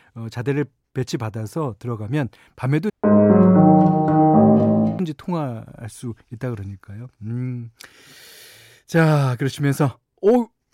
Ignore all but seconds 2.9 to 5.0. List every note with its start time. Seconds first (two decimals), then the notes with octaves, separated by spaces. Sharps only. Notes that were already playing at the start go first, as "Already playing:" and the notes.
3.04 G#2
3.30 F#3
3.55 D#3
3.81 D#3
4.08 D#3
4.34 A1
4.59 A1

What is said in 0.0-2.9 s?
어, 자대를 배치 받아서 들어가면 밤에도